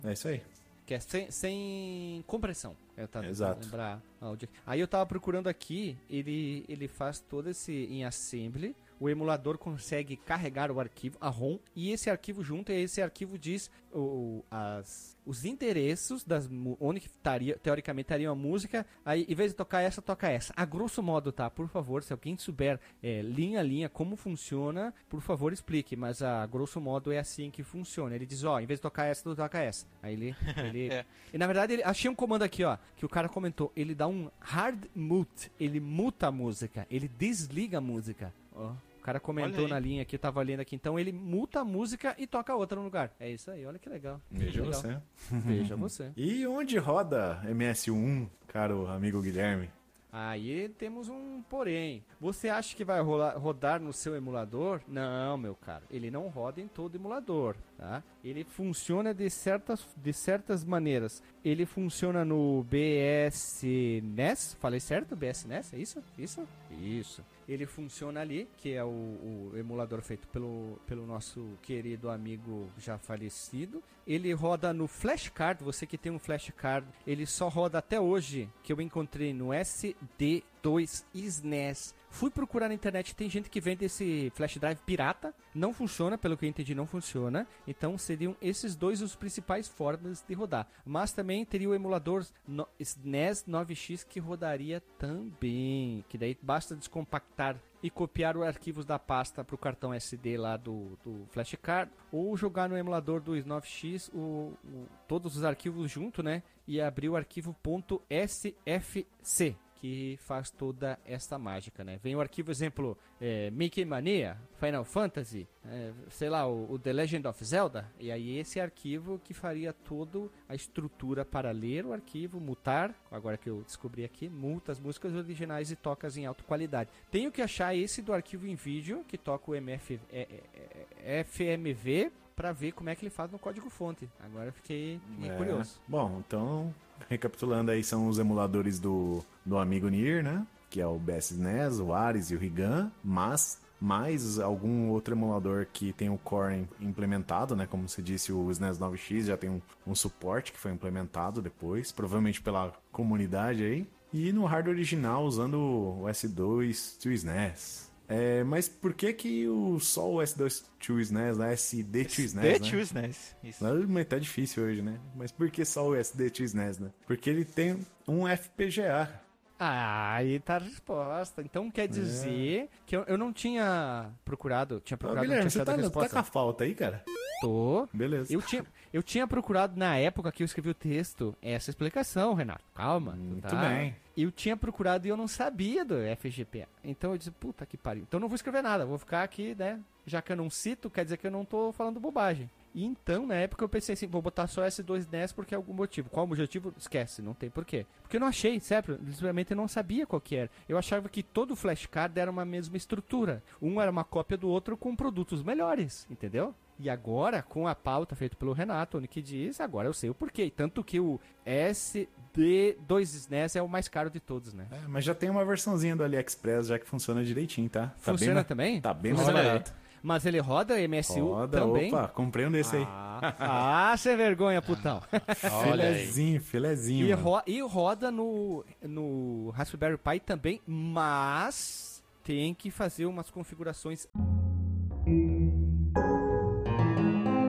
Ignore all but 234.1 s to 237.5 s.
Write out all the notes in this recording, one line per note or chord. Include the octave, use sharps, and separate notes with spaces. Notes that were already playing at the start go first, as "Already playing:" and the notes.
F2 G#3
C#2
D#2 E3
D#2
D1 F#3 C#4 G#4 B4 G#5
A#1 G2 A#2
A#2
E3
G#3
C4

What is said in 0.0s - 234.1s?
É isso aí. Que é sem, sem compressão. Eu tava Exato. lembrar áudio. Aí eu tava procurando aqui, ele, ele faz todo esse em assembly. O emulador consegue carregar o arquivo, a ROM, e esse arquivo junto, e esse arquivo diz o, as, os endereços das onde que estaria, teoricamente estaria a música. Aí, em vez de tocar essa, toca essa. A grosso modo, tá? Por favor, se alguém souber é, linha a linha como funciona, por favor explique. Mas a grosso modo é assim que funciona. Ele diz, ó, em vez de tocar essa, tu toca essa. Aí ele. ele É. E na verdade, ele, achei um comando aqui, ó, que o cara comentou. Ele dá um hard mute. Ele muta a música. Ele desliga a música. Ó. O cara comentou na linha aqui, eu tava lendo aqui. Então ele muta a música e toca outra no lugar. É isso aí, olha que legal. Veja Legal. você. Veja você. E onde roda MS1, caro amigo Guilherme? Aí temos um porém. Você acha que vai rolar- rodar no seu emulador? Não, meu caro. Ele não roda em todo emulador, tá? Ele funciona de certas, de certas maneiras. Ele funciona no BS NES. Falei certo? BS NES? É isso? Isso? Isso. Ele funciona ali, que é o, o emulador feito pelo, pelo nosso querido amigo já falecido. Ele roda no flashcard, você que tem um flashcard, ele só roda até hoje, que eu encontrei no SD2 SNES. Fui procurar na internet, tem gente que vende esse flash drive pirata, não funciona, pelo que eu entendi, não funciona. Então seriam esses dois os principais formas de rodar. Mas também teria o emulador SNES 9X que rodaria também, que daí basta descompactar e copiar os arquivos da pasta para o cartão SD lá do, do flashcard ou jogar no emulador do 9X o, o- todos os arquivos junto, né? E abrir o arquivo .sfc, que faz toda esta mágica, né? Vem o arquivo, exemplo, é, Mickey Mania, Final Fantasy, é, sei lá, o, o, The Legend of Zelda, e aí esse arquivo que faria toda a estrutura para ler o arquivo, mutar, agora que eu descobri aqui, multa as músicas originais e tocas em alta qualidade. Tenho que achar esse do arquivo em vídeo, que toca o MF, é, é, é FMV, para ver como é que ele faz no código fonte. Agora eu fiquei, fiquei É. curioso. Bom, então, recapitulando aí, são os emuladores do, do amigo Nier, né? Que é o BSNES, o Ares e o Rigan, mas mais algum outro emulador que tem o core im- implementado, né? Como você disse, o SNES 9X já tem um, um suporte que foi implementado depois, provavelmente pela comunidade aí. E no hardware original, usando o S2 to SNES. É, mas por que que o, só o S2 to SNES, né? SD to SNES, The né? Two SNES. Isso. Ah, Mas tá difícil hoje, né? Mas por que só o SD to SNES, né? Porque ele tem um FPGA. Ah, aí tá a resposta. Então quer dizer que eu, eu não tinha procurado, tinha Ô, procurado, não Guilherme, você tá, a tá com a falta aí, cara? Tô. Beleza. Eu tinha, eu tinha procurado na época que eu escrevi o texto essa explicação, Renato. Calma. Muito tá? bem. Eu tinha procurado e eu não sabia do FGPA. Então eu disse, puta que pariu. Então não vou escrever nada, vou ficar aqui, né? Já que eu não cito, quer dizer que eu não tô falando bobagem. E então, na época, eu pensei assim, vou botar só S2NES porque é algum motivo. Qual o motivo? Esquece, não tem porquê. Porque eu não achei, sério, simplesmente eu não sabia qual que era. Eu achava que todo flashcard era uma mesma estrutura. Um era uma cópia do outro com produtos melhores, entendeu? E agora, com a pauta feita pelo Renato, o que diz, agora eu sei o porquê. Tanto que o SD2SNES é o mais caro de todos, né? É, mas já tem uma versãozinha do AliExpress já que funciona direitinho, tá? Tá Funciona bem, também? Tá bem mais barato. Mas ele roda MSU Roda, também? opa, comprei um desse aí. Ah, ah, sem vergonha, putão. Filezinho, filezinho. E, ro- e roda no, no Raspberry Pi também, mas tem que fazer umas configurações